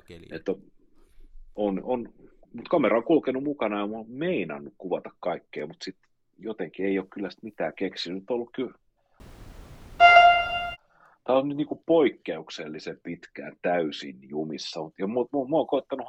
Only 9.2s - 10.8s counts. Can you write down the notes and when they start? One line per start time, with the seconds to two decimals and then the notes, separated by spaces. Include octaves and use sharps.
10.01 F5